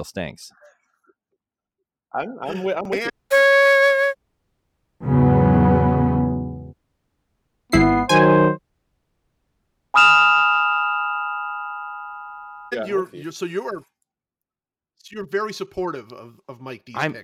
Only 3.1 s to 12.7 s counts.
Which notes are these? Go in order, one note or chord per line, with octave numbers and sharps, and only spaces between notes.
C#5
E2 G#2 C#3 F#3 B3
G#1 B3 E4 C7
D#3 F#3 C5 G#5
G#5 B5 D#6 F6 E7 F7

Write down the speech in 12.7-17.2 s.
and I'm you're you. you're so you're so you're very supportive of of Mike D's I'm, pick.